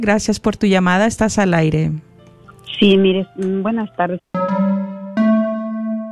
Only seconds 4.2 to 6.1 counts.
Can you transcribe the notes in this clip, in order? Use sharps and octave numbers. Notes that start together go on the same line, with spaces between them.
F#3
G3
A3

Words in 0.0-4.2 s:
Gracias por tu llamada. Estás al aire. Sí, mire, mm, buenas tardes.